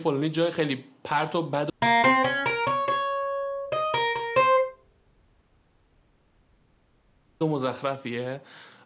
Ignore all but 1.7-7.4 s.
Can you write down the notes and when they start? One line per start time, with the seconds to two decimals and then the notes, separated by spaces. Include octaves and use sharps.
1.82 A#3
2.04 C4
2.24 C#4
2.46 A#4
2.67 C#5
2.88 C#5
3.72 D#5
3.94 A#4
4.15 A#4
4.36 C5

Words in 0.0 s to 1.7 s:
فلانی جای خیلی پرت و بد